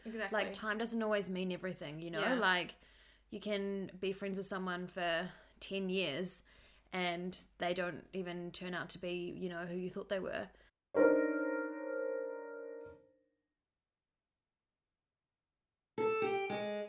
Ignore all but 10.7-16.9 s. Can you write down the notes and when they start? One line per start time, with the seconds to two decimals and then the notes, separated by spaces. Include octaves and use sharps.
10.94 D4 D#4 A#4 C5 C#5
15.98 A4
16.22 G4
16.50 G#3